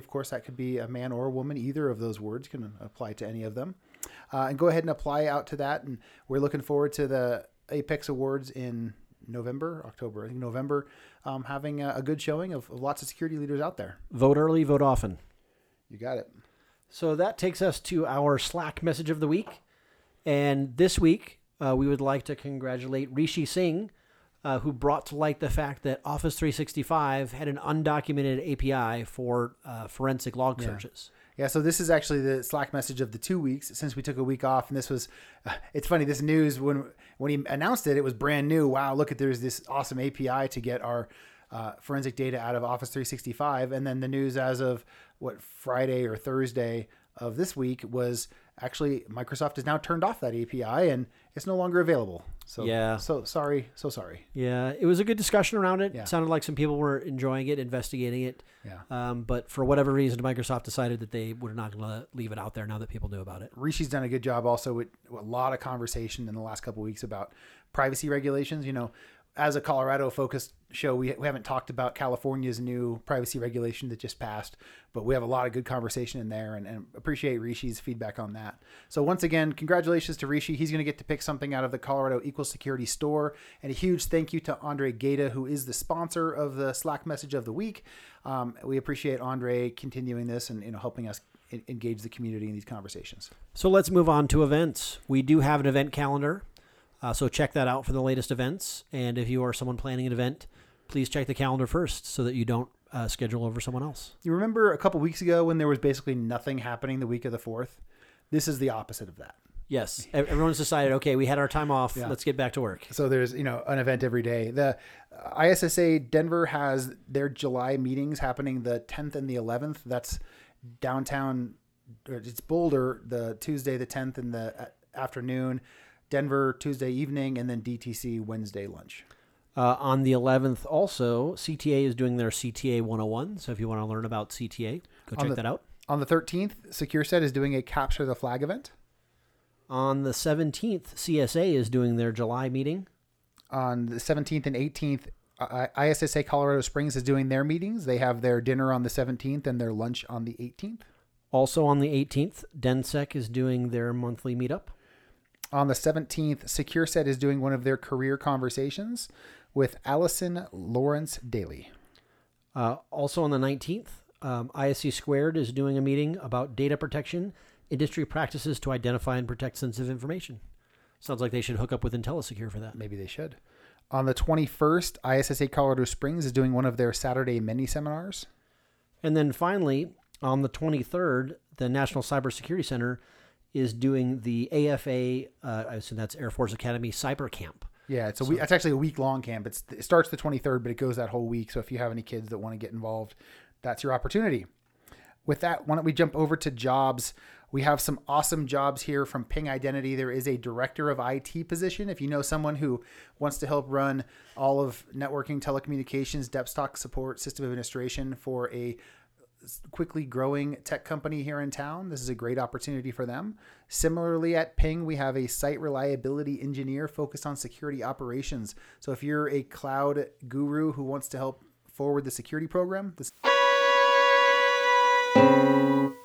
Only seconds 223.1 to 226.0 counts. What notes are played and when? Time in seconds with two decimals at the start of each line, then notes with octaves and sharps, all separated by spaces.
223.24 B4 C#5 B5
225.15 C#3 C4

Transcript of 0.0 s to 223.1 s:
Of course, that could be a man or a woman. Either of those words can apply to any of them. Uh, and go ahead and apply out to that. And we're looking forward to the Apex Awards in November, October, I think November, um, having a, a, good showing of, of lots of security leaders out there. Vote early, vote often. You got it. So that takes us to our Slack message of the week. And this week, uh, we would like to congratulate Rishi Singh, uh, who brought to light the fact that Office 365 had an undocumented API for uh, forensic log Yeah. searches. Yeah, so this is actually the Slack message of the two weeks since we took a week off, and this was. Uh, it's funny. This news when when he announced it, it was brand new. Wow, look at there's this awesome API to get our uh, forensic data out of Office 365, and then the news as of what Friday or Thursday of this week was actually Microsoft has now turned off that API and it's no longer available. So Yeah. so sorry, so sorry. Yeah, it was a good discussion around it. Yeah. It sounded like some people were enjoying it, investigating it. Yeah. Um, but for whatever reason, Microsoft decided that they were not going to leave it out there now that people knew about it. Rishi's done a good job also with a lot of conversation in the last couple of weeks about privacy regulations. You know, as a Colorado focused show, we, we haven't talked about California's new privacy regulation that just passed, but we have a lot of good conversation in there and, and appreciate Rishi's feedback on that. So, once again, congratulations to Rishi. He's going to get to pick something out of the Colorado Equal Security Store. And a huge thank you to Andre Gata, who is the sponsor of the Slack message of the week. Um, we appreciate Andre continuing this and you know helping us engage the community in these conversations. So let's move on to events. We do have an event calendar, uh, so check that out for the latest events. And if you are someone planning an event, please check the calendar first so that you don't uh, schedule over someone else. You remember a couple weeks ago when there was basically nothing happening the week of the 4th? This is the opposite of that. Yes, everyone's decided. Okay, we had our time off. Yeah. Let's get back to work. So there's, you know, an event every day. The uh, ISSA Denver has their July meetings happening the 10th and the 11th. That's downtown it's Boulder the Tuesday the 10th in the uh, afternoon, Denver Tuesday evening and then DTC Wednesday lunch. Uh, on the 11th, also, CTA is doing their CTA 101. So if you want to learn about CTA, go check the- that out. On the 13th, SecureSet is doing a capture the flag event. On the 17th, CSA is doing their July meeting. on the 17th and 18th I- ISSA Colorado Springs is doing their meetings. They have their dinner on the 17th and their lunch on the 18th. Also on the 18th, DenSec is doing their monthly meetup. On the 17th, SecureSet is doing one of their career conversations with Allison Lawrence Daly. Uh, also on the 19th, um, ISC Squared is doing a meeting about data protection, industry practices to identify and protect sensitive information. Sounds like they should hook up with IntelliSecure for that. Maybe they should. On the 21st, ISSA Colorado Springs is doing one of their Saturday mini seminars. And then finally, on the 23rd, the National Cybersecurity Center is doing the AFA, uh, I assume that's Air Force Academy Cyber Camp. Yeah, it's a week, it's actually a week long camp. It's it starts the 23rd, but it goes that whole week. So if you have any kids that want to get involved, that's your opportunity. With that, why don't we jump over to jobs? We have some awesome jobs here from Ping Identity. There is a director of IT position. If you know someone who wants to help run all of networking, telecommunications, desktop support, system administration for a quickly growing tech company here in town. This is a great opportunity for them. Similarly, at Ping, we have a site reliability engineer focused on security operations. So if you're a cloud guru who wants to help forward the security program, this